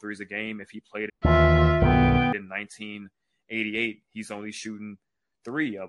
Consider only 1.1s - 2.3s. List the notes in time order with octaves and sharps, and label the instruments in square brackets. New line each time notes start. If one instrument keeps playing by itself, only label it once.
[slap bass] D#2 E3 [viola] F4 E5
[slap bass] B1 G2 D#3 [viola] B3 G5